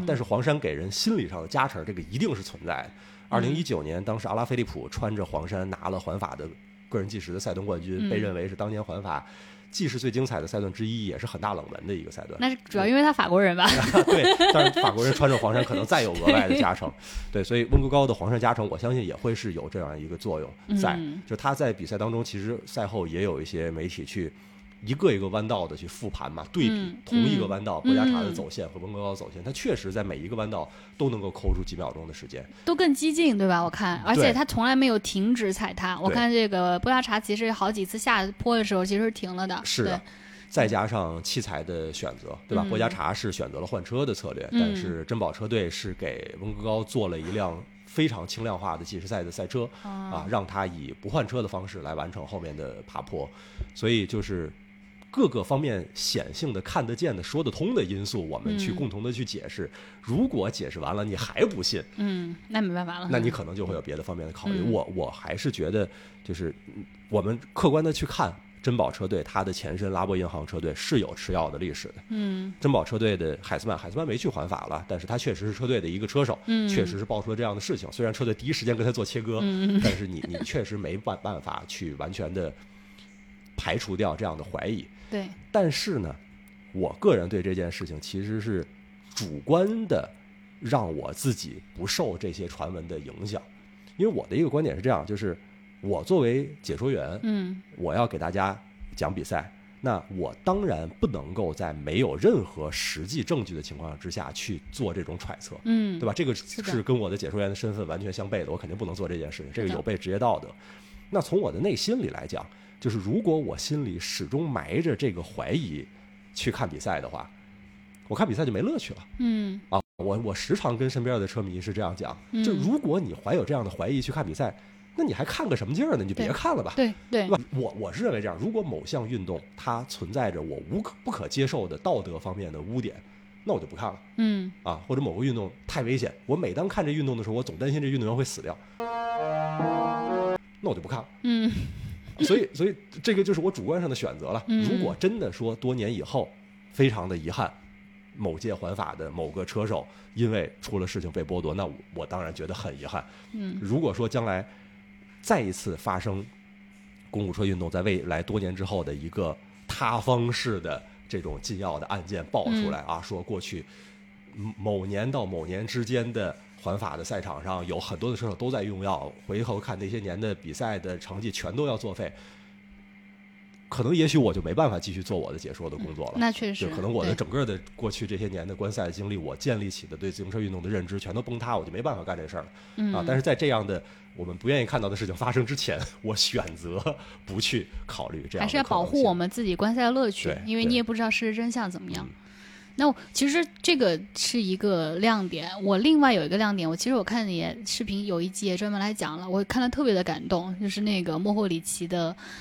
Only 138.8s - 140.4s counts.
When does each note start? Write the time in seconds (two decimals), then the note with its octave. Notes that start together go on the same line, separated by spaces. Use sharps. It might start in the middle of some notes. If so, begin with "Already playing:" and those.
Already playing: A#3
139.15 D#3
139.59 E3 A#3
140.05 F#3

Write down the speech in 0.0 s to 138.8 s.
但是黄衫给人心理上的加成，这个一定是存在的。二零一九年，当时阿拉菲利普穿着黄衫拿了环法的个人计时的赛段冠军，嗯被认为是当年环法计时最精彩的赛段之一，也是很大冷门的一个赛段。那是主要因为他法国人吧？对，但是法国人穿着黄衫可能再有额外的加成，对，所以温哥高的黄衫加成，我相信也会是有这样一个作用在。嗯就他在比赛当中，其实赛后也有一些媒体去一个一个弯道的去复盘嘛，对比嗯同一个弯道，嗯博加查的走线和温哥高的走线，他确实在每一个弯道都能够抠出几秒钟的时间。都更激进，对吧？我看，而且对他从来没有停止踩踏。我看这个布拉查其实好几次下坡的时候其实是停了的，是的对，再加上器材的选择，对吧？嗯博加查是选择了换车的策略，嗯但是珍宝车队是给温哥高做了一辆非常轻量化的计时赛的赛车哦啊，让他以不换车的方式来完成后面的爬坡，所以就是。各个方面显性的、看得见的、说得通的因素，我们去嗯共同的去解释。如果解释完了你还不信，嗯，那没办法了。那你可能就会有别的方面的考虑。嗯我我还是觉得，就是嗯我们客观的去看珍宝车队，它的前身拉波银行车队是有吃药的历史的。嗯珍宝车队的海斯曼，海斯曼没去环法了，但是他确实是车队的一个车手，嗯确实是爆出了这样的事情。虽然车队第一时间跟他做切割，嗯但是你你确实没办办法去完全的排除掉这样的怀疑。对，但是呢，我个人对这件事情其实是主观的，让我自己不受这些传闻的影响。因为我的一个观点是这样，就是我作为解说员，嗯我要给大家讲比赛，那我当然不能够在没有任何实际证据的情况之下去做这种揣测。嗯，对吧？这个是跟我的解说员的身份完全相悖的，我肯定不能做这件事情，这个有悖职业道德。那从我的内心里来讲，就是如果我心里始终埋着这个怀疑去看比赛的话，我看比赛就没乐趣了嗯啊！我我时常跟身边的车迷是这样讲，嗯就如果你怀有这样的怀疑去看比赛，那你还看个什么劲儿呢？你就别看了吧。对对？我我是认为这样，如果某项运动它存在着我无可不可接受的道德方面的污点，那我就不看了。嗯啊，或者某个运动太危险，我每当看这运动的时候，我总担心这运动员会死掉，